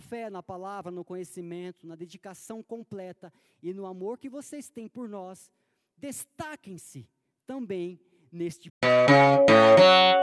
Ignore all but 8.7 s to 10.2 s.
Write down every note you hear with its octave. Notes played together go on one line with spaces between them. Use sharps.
B2
C#3
A2
F#3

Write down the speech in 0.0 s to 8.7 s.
fé, na palavra, no conhecimento, na dedicação completa e no amor que vocês têm por nós, destaquem-se também neste